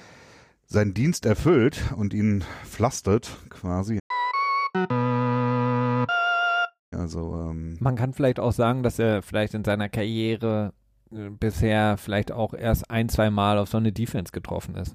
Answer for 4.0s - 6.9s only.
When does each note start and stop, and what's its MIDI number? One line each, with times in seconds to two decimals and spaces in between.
4.10 4.31 83
4.33 4.66 85
4.75 4.85 54
4.90 6.04 47
6.09 6.65 77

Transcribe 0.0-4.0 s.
seinen Dienst erfüllt und ihn pflastert quasi.